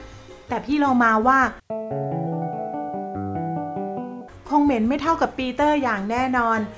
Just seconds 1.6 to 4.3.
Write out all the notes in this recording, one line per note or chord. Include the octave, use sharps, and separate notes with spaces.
A3 E5
C#3 F#5
E3 G5
B4
D4
F#5
A3
E5
D4 F#5
G3
G2
E3 F#5
D4
G3
B3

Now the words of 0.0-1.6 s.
แต่พี่เรามาว่า